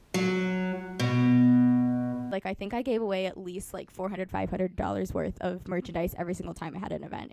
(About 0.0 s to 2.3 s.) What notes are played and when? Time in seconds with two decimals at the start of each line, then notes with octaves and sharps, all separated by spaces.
0.14 F#3
0.99 B2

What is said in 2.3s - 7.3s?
Like I think I gave away at least like 400 500 dollars worth of merchandise every single time I had an event.